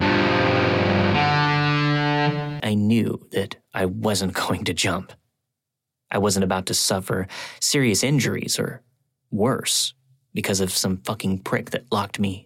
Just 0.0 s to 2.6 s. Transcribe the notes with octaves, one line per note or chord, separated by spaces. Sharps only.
G2 F3
D3